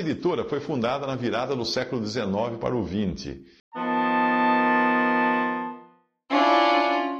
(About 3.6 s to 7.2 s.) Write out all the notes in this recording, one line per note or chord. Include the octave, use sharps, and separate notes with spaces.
D#3 F3 B3 A5
C#4 D4 E4 F4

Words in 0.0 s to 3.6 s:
editora foi fundada na virada do século XIX para o XX,